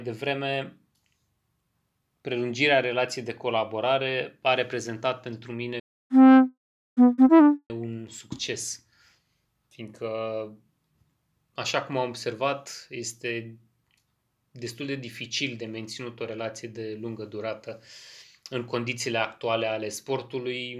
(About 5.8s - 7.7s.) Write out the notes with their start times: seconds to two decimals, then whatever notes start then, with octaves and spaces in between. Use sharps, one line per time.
6.12 C4
6.97 B3
7.19 C4
7.30 E4
7.40 D4